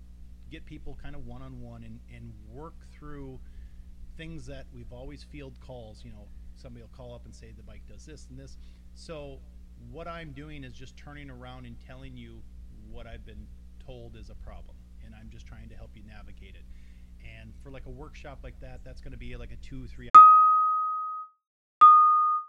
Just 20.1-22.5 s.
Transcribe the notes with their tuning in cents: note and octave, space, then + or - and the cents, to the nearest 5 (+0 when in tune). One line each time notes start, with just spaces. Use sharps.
D#6 +15
D#6 -20